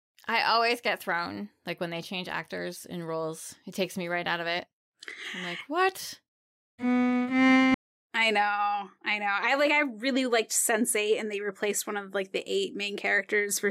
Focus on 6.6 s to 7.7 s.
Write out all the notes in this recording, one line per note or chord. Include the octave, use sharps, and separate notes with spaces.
B3
C4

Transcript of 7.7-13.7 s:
I know, I know. I like. I really liked Sense8, and they replaced one of like the eight main characters for